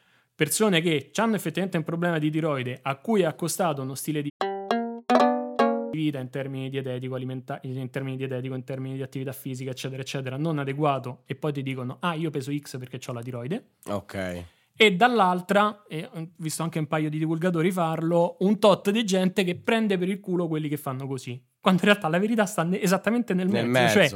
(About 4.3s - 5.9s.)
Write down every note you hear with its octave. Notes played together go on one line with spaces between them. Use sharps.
G3
A#3
B3
E4
B3 D4
A#3 C#4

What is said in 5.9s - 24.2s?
vita in termini dietetico, alimenta- in termini dietetico, in termini di attività fisica, eccetera, eccetera, non adeguato e poi ti dicono ah io peso X perché ho la tiroide Ok. e dall'altra, e ho visto anche un paio di divulgatori farlo, un tot di gente che prende per il culo quelli che fanno così, quando in realtà la verità sta ne- esattamente nel Nel mezzo, mezzo.